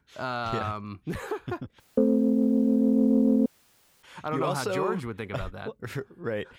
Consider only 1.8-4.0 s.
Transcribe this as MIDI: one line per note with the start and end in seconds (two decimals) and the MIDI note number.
1.97 3.45 57
1.97 3.45 60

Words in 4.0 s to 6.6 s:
don't You know also- how George would think about that. right.